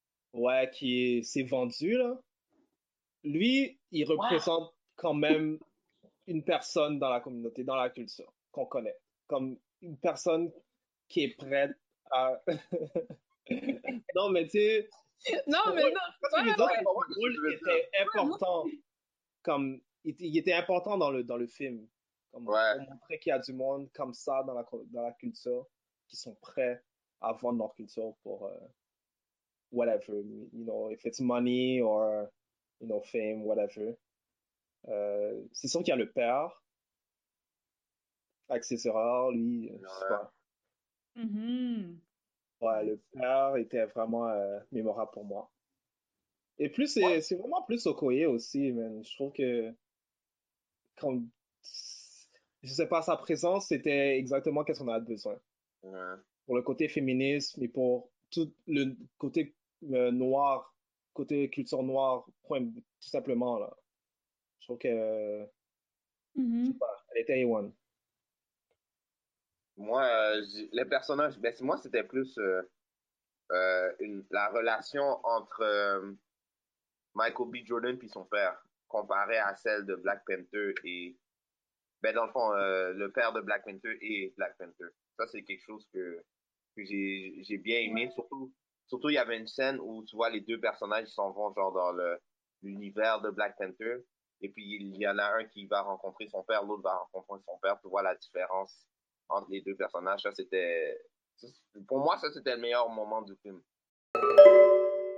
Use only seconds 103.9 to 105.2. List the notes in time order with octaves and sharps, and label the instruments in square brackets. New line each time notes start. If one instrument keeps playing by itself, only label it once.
[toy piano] A#4
G#4
A#4
D5
F#4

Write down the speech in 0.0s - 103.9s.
ouais, qui est- s'est vendu, là. Lui, il représente quand même une personne dans la communauté, dans la culture, qu'on connaît. Comme une personne qui est prête à... Non, mais tu sais, non, mais Ouais, non, ouais, dire, ouais. rôle était important. Comme, il, était- il était important dans le, dans le film. Comme, Ouais. Pour montrer qu'il y a du monde comme ça dans la, dans la culture qui sont prêts à vendre leur culture pour euh, whatever. You know, if it's money or, you know, fame, whatever. Euh, c'est sûr qu'il y a le père. Avec ses erreurs, lui, euh, je sais Ouais. pas. Mhm. Ouais, le père était vraiment euh, mémorable pour moi. Et plus, c'est c'est vraiment plus Okoye aussi, man. Je trouve que, comme, je sais pas, sa présence, c'était exactement qu'est-ce qu'on a besoin. Ouais. Pour le côté féminisme et pour tout le côté euh, noir, côté culture noire, point, tout simplement, là. Je trouve que, euh, Mhm. je sais pas, elle était A1. Moi, euh, les personnages, ben, moi, c'était plus euh, euh, une, la relation entre Michael B. Jordan puis son père, comparé à celle de Black Panther et, ben, dans le fond, euh, le père de Black Panther et Black Panther. Ça, c'est quelque chose que, que j'ai, j'ai bien aimé. Surtout, surtout, il y avait une scène où, tu vois, les deux personnages, ils s'en vont, genre, dans le, l'univers de Black Panther. Et puis, il y en a un qui va rencontrer son père, l'autre va rencontrer son père. Tu vois la différence entre les deux personnages. Ça, c'était, pour moi, ça, c'était le meilleur moment du film.